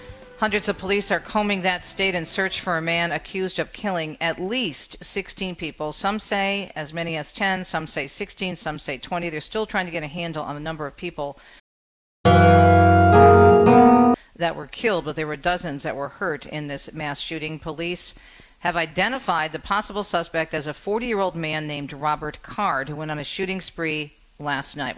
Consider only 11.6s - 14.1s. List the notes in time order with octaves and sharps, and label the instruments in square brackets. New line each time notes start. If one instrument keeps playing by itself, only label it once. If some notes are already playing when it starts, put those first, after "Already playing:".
[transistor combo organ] F#2 F5 [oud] E3
[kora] A#3 G#4
A#3 B3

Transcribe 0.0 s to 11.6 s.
Hundreds of police are combing that state in search for a man accused of killing at least 16 people. Some say as many as 10, some say 16, some say 20. They're still trying to get a handle on the number of people